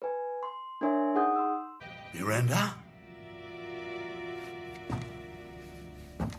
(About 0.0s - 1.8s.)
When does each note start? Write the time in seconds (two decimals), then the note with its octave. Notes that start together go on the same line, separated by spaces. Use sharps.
0.02 B4 G#5
0.43 C6
0.81 D4 A#4 C#5 E5 G#5 C6
1.14 D#4 G#4 F#5 D#6 G6
1.35 C6 E6